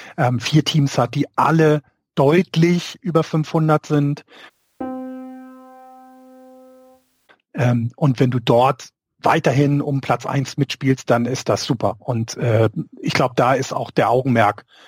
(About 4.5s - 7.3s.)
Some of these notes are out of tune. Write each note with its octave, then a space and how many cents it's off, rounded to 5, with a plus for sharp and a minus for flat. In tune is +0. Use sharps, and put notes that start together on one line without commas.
C4 -25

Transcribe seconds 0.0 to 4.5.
ähm, vier Teams hast, die alle deutlich über 500 sind.